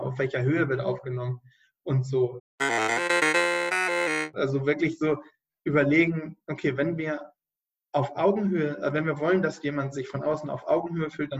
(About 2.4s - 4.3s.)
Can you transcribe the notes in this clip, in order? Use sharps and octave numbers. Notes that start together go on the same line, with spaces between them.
C#3
A#2
A2
A#2
F3
F3
D#3
F3
F#3
F3
D#3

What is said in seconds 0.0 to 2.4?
Auf welcher Höhe wird aufgenommen? Und so.